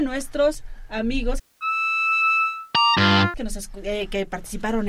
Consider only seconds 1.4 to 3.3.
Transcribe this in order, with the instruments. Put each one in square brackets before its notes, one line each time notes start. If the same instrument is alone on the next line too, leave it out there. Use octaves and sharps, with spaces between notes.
[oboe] E6
[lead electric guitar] A#5 [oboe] D6
[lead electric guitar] G2 [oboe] F4